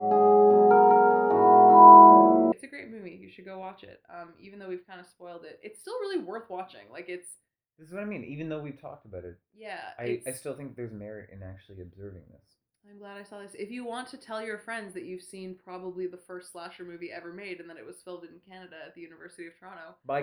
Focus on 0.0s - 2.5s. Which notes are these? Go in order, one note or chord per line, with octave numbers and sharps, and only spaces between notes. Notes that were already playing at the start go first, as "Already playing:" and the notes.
Already playing: G#2 F#3
G#4
B2 F#3 G#4
A#4
A#4
G#4
G#2 E3 G#3 F#4
E4
A#2 F#3